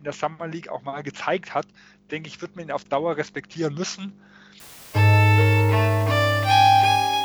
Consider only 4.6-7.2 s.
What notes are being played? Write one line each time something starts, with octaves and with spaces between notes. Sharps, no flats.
G#2 A4
A#4 C#5 A#5
A3
C#4 D5
G5 G#5
G4 G#5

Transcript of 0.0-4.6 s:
der Summer League auch mal gezeigt hat, denke ich, wird man ihn auf Dauer respektieren müssen.